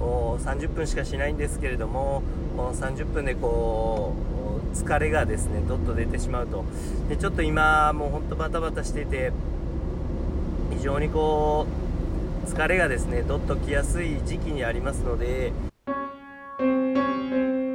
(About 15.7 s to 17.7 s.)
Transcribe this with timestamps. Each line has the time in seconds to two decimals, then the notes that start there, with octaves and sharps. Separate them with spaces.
15.87 C#4
16.59 C4
16.95 C#4
17.32 C4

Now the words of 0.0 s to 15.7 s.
30分しかしないんですけれども、30分でこ う、疲れがですね、どっと出てしまうと。で、ちょっと今、もうほんとバタバタしていて、非常にこう、疲れがですねどっと来やすい時期にありますので